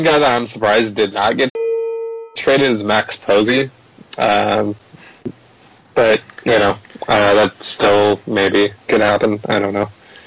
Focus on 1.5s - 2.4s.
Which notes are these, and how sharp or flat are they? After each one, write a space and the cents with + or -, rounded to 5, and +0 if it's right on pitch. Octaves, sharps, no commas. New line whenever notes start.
A#4 -40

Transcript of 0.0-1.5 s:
guy that I'm surprised did not get